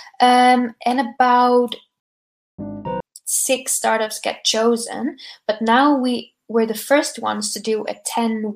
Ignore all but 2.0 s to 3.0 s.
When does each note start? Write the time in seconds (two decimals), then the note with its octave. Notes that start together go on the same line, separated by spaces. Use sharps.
2.58 G#1 D4
2.85 B1 D#3 B4 C5 A#5